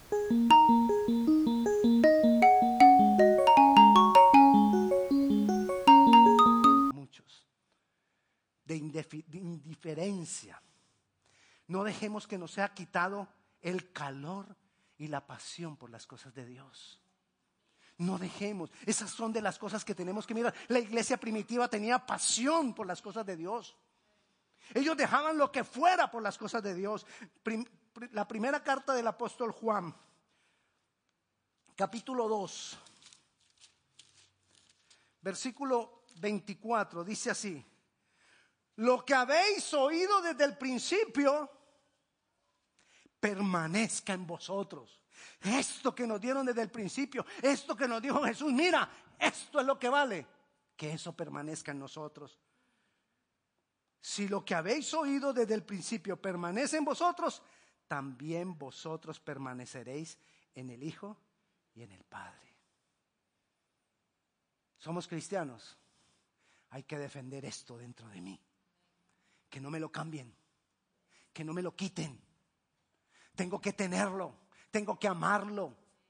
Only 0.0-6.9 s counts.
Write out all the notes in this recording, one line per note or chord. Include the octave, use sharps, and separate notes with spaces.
G#4
A#3
D#4 A#5
A#3
G#4
A#3
D#4
A#3
G#4
A#3
D#4 D#5
A#3
G#4 F#5
A#3
C#4 F#5
G#3
F#4 D#5
C#5
A#5
C#4 G#5
G#3 A#5
F#4 C#6
C#5 A#5
C#4 G#5
G#3
F#4
C#5
C#4
G#3
F#4
C#5
C#4 A#5
A#3
A#5
G#4
D#6
A#3
C#4 D#6